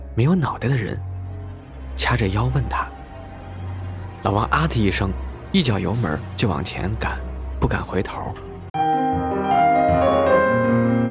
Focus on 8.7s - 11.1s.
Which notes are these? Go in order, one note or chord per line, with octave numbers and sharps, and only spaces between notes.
D#3 G5
C4
F2
G3
G5
D#3 F5
C4
D#5
F2
C#5
G#3
G3 C5
A#2
A#2
C4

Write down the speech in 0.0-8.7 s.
没有脑袋的人，掐着腰问他。老王啊的一声，一脚油门就往前赶，不敢回头，